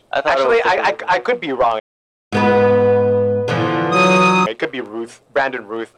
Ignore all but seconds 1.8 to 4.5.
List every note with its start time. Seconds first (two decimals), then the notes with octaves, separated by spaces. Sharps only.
2.32 G#2 B3 B4
3.48 D3 E3 F3
3.92 F#3 D#6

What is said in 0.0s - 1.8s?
I thought Actually, it was I, I. I could be wrong.